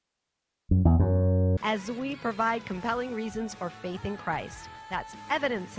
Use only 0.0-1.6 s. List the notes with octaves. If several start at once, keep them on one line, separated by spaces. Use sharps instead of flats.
F#2
E2
F#2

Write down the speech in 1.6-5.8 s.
as we provide compelling reasons for faith in Christ. That's Evidence